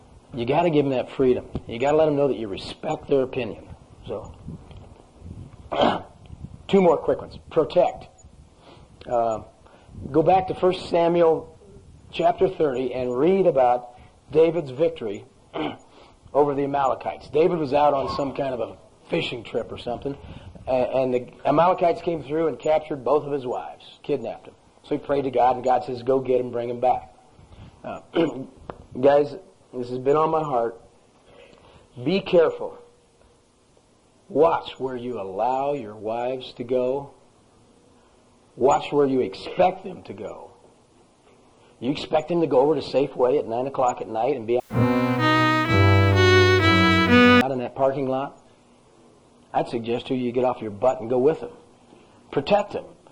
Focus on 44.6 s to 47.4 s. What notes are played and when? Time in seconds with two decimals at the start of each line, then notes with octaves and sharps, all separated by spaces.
44.72 B2 C4
45.20 D#4
45.67 G2 E4
46.15 F#4
46.62 F#2 E4
47.09 G2 B3